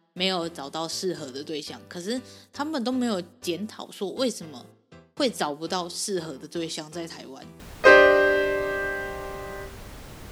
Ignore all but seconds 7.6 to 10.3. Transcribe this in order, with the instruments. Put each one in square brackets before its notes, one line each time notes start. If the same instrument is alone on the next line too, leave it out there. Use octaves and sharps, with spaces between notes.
[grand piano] D4 G4 C5 D#5